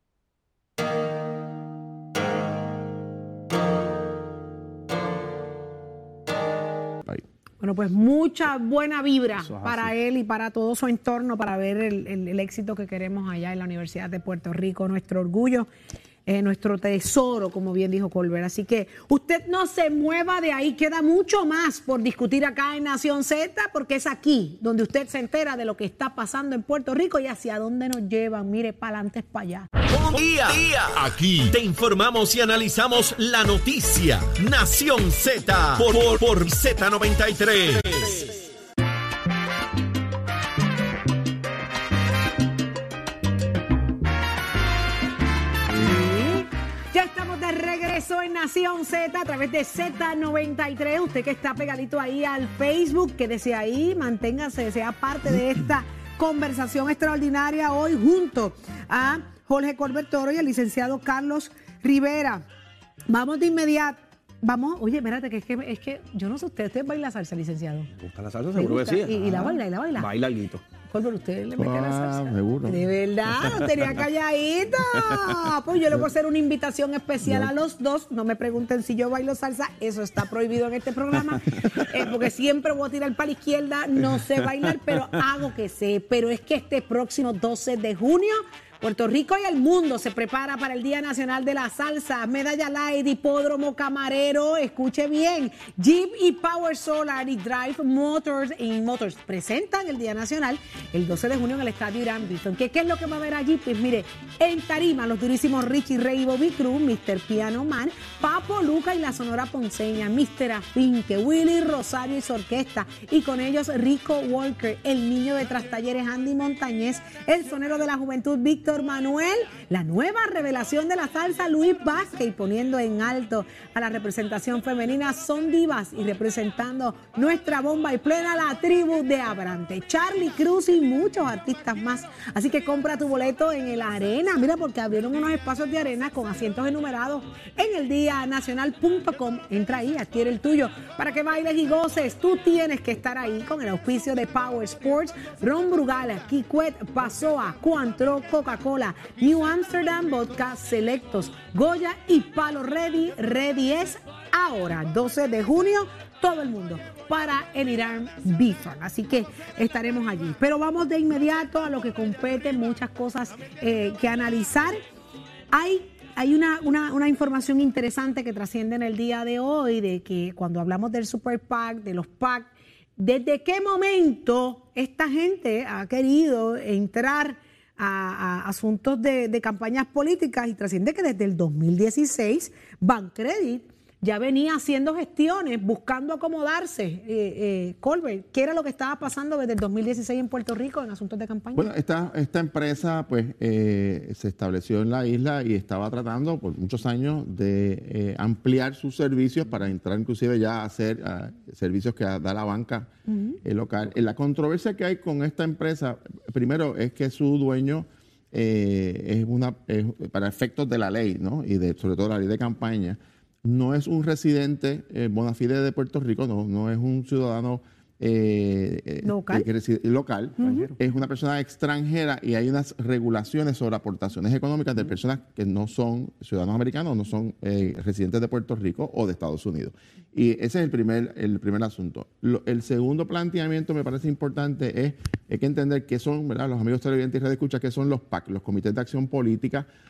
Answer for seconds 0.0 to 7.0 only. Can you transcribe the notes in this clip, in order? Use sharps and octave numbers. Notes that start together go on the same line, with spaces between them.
D#3 A#3 D#4
G#2 D#3 A#3
F2 D#3 A#3 D#4
D3 F3 A#3 D4
D#3 G#3 D4